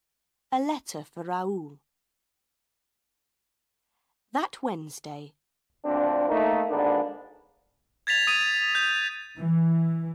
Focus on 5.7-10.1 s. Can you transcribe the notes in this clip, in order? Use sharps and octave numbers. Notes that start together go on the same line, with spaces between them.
D2 A#2 C4 D4
A3 A#3 D#4
G#1 G#2 D3 A#3 B3 D4
G#6 A6 B6 F7
D#6 D#7 F7
G6
E3